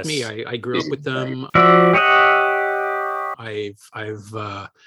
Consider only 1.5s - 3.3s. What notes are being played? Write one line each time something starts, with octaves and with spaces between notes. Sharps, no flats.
F3 F#4 D5 E5
G4 C#5 D#5 E5 F#5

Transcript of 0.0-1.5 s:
with me. I, I grew up with them.